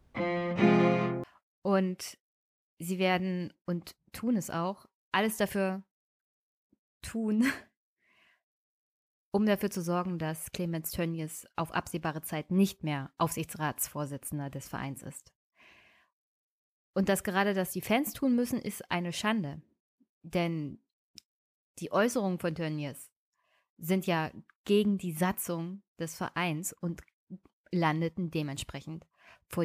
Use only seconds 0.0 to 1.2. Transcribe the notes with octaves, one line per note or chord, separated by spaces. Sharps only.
F3
C3 F3 G#3 F4